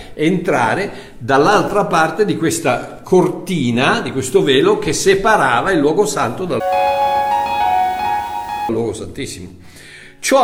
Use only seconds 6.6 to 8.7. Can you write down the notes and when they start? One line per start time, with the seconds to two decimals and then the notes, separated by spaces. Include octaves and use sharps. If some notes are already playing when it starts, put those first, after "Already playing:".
Already playing: C#5 F#5
6.72 G#5
6.87 G#5
7.02 G#5
7.15 G#5
7.31 A#5
7.46 G#5
7.60 F#5
7.99 G#5
8.05 A#5
8.49 G#5